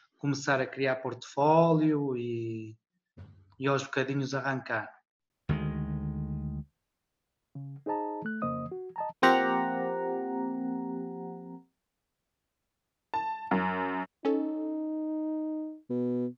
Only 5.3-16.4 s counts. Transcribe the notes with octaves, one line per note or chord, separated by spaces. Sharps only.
D2 D#3 G#3
C#3
D#4 G#4 C5 D#5 A5 A#5
A3 F#6
F2 C#3 A#3 C5 D#5 D#6
F#4
D#5 A5 A#5
F3 A#3 C4 G4 F#5 A#5
A5
F#2
C#4 D#4 A4
B2